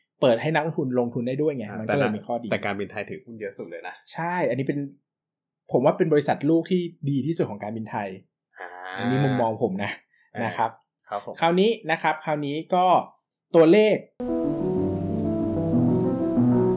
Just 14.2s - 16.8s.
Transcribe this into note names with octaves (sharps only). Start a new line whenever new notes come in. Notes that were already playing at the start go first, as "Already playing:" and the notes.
Already playing: B3
E4
D3
F#3
G2
E3
A3
E4
G2
E3
B2
F#3
C4
E4
B2
F#3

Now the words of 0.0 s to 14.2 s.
เปิดให้นักลงทุนลงทุนได้ด้วยไงมันก็เลยมีข้อดีแต่การบินไทยถือหุ้นเยอะสุดเลยนะใช่ อันนี้เป็นผมว่าเป็นบริษัทลูกที่ดีที่สุดของการบินไทยอันนี้มุมมองผมนะอ่านนะครับครับผมคราวนี้นะครับ คราวนี้ก็ตัวเลข